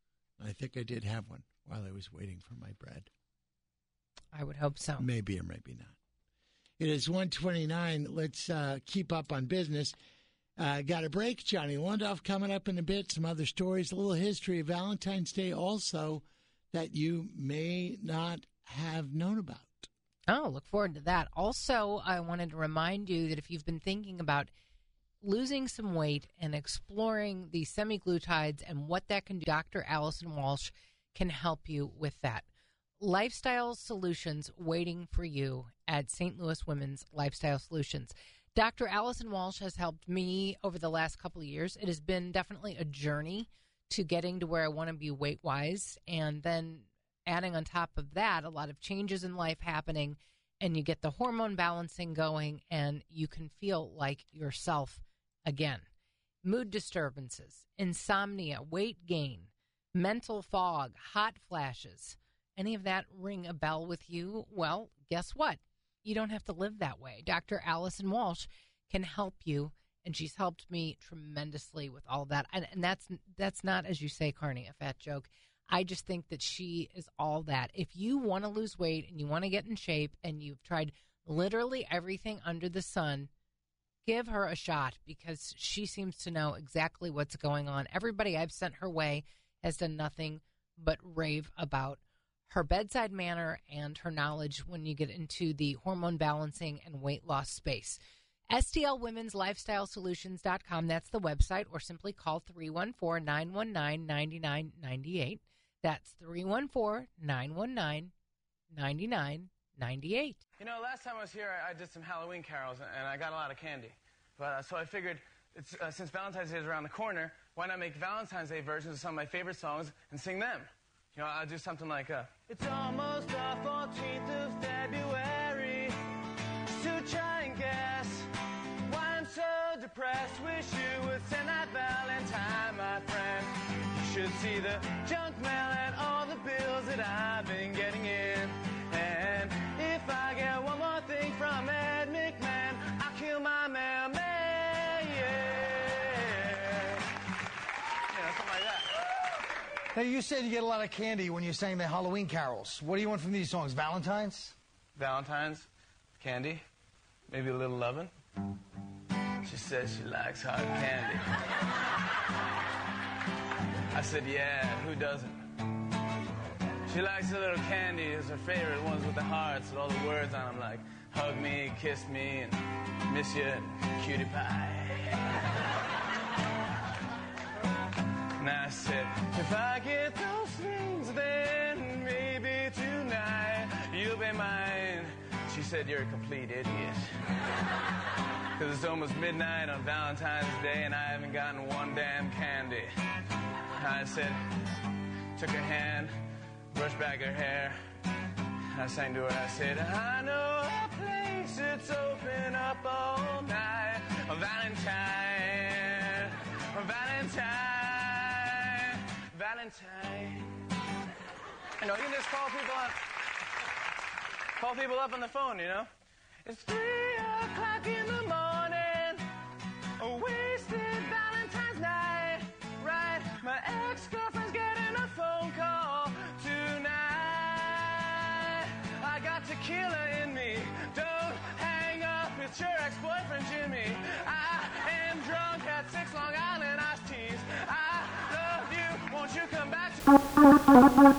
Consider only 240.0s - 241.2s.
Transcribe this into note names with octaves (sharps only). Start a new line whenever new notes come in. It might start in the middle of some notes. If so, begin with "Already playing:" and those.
C#4
D4
C#4
D4
C#4
B3
C#4
C#4